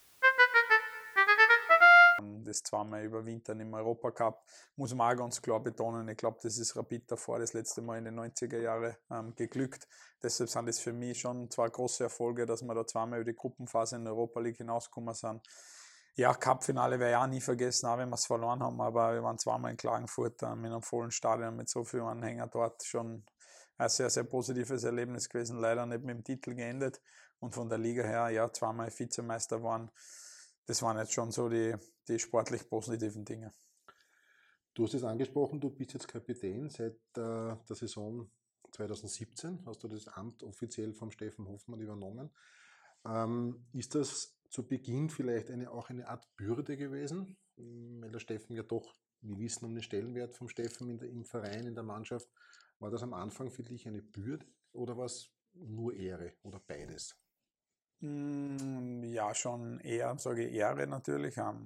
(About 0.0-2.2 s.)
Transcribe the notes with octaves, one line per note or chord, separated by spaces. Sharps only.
C5
B4
A#4
A4
G4
G#4
A4
A#4
E5
F5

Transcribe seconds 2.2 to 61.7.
Ähm, das zweimal überwintern im Europacup muss man auch ganz klar betonen. Ich glaube, das ist Rapid davor das letzte Mal in den 90er Jahren ähm, geglückt. Deshalb sind es für mich schon zwei große Erfolge, dass wir da zweimal über die Gruppenphase in der Europa League hinausgekommen sind. Ja, Cup-Finale wäre ja nie vergessen, auch wenn wir es verloren haben, aber wir waren zweimal in Klagenfurt äh, mit einem vollen Stadion mit so vielen Anhängern dort schon ein sehr, sehr positives Erlebnis gewesen. Leider nicht mit dem Titel geendet und von der Liga her, ja, zweimal Vizemeister waren. Das waren jetzt schon so die, die sportlich positiven Dinge. Du hast es angesprochen, du bist jetzt Kapitän seit äh, der Saison 2017, hast du das Amt offiziell vom Steffen Hoffmann übernommen. Ähm, ist das zu Beginn vielleicht eine, auch eine Art Bürde gewesen, weil der Steffen ja doch, wir wissen um den Stellenwert vom Steffen der, im Verein, in der Mannschaft, war das am Anfang für dich eine Bürde oder war es nur Ehre oder beides? Mm, ja, schon eher, sage ich, Ehre natürlich.